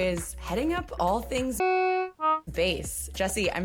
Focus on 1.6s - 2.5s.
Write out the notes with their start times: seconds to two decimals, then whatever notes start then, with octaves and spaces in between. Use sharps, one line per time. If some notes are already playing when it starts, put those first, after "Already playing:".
Already playing: F#4
2.22 D#4